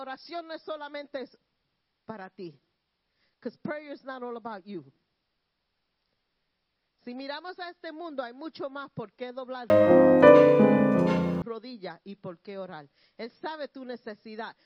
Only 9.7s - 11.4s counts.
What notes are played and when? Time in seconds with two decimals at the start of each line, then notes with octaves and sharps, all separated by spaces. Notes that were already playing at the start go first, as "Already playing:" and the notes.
Already playing: G#2 C5 D#5
9.86 F3 C4
10.22 D3 B4 D5
10.59 G#3 C4
10.95 F2